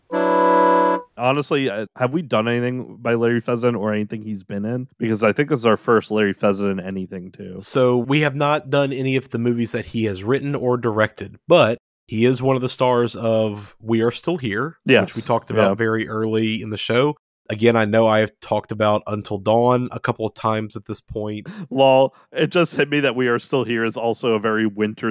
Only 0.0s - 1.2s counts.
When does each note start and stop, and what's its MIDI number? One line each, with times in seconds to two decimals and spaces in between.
0.13 0.95 54
0.13 0.95 62
0.13 0.95 64
0.13 1.00 71